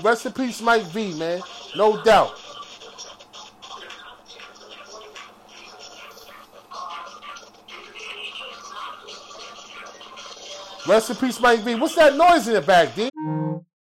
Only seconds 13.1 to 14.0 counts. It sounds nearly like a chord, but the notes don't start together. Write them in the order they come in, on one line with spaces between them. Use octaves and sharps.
D#4 D#3 F3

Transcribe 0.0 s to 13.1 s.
Rest in peace, Mike V, man. No doubt. Rest in peace, Mike V. What's that noise in the back, D?